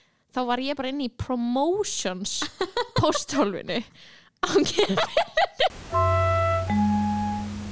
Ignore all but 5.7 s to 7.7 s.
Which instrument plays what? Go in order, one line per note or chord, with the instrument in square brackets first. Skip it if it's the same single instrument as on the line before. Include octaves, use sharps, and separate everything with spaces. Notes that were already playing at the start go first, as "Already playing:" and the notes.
[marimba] F#2 C6 [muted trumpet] E5
[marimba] G#3 [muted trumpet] G#5